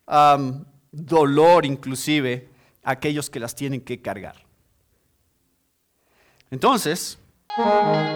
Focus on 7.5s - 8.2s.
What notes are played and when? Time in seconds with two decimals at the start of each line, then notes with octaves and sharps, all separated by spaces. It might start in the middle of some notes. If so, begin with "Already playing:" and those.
Already playing: G#4
7.58 A#3
7.64 G#3
7.85 D#3
7.94 G#4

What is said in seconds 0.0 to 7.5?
dolor inclusive a aquellos que las tienen que cargar. Entonces,